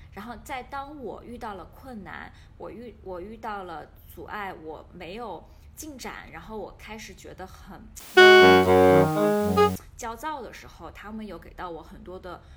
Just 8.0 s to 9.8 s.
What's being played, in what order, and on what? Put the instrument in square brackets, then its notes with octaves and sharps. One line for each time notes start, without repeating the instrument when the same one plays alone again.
[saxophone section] G#3 F#4
F#2
F#2
D#3
G#3
F#2
G#4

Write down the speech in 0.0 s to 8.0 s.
然后在当我遇到了困难，我遇我遇到了阻碍，我没有进展，然后我开始觉得很